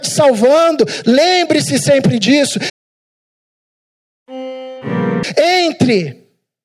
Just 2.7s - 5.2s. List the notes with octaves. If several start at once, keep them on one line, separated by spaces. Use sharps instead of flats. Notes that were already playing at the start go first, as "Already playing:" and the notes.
C4
A#2 C#3 F3 G3 A#3 B3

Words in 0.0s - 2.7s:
te salvando, lembre-se sempre disso.